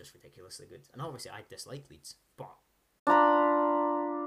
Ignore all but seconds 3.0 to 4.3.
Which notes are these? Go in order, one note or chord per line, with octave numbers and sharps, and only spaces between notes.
D4 F4 A#5 B5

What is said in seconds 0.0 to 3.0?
just ridiculously good. And obviously, I dislike Leeds, but